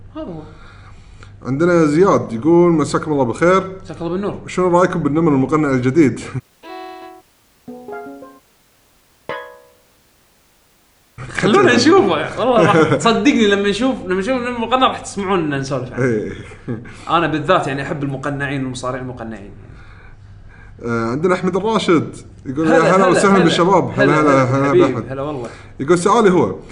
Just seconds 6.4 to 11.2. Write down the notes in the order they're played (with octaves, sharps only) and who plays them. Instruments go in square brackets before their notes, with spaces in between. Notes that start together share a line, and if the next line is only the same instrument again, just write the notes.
[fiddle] E4 F#4
[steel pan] B3 A4
G#4 F5
C#4
C5
B4 C#5 D#5 A5 B5 C6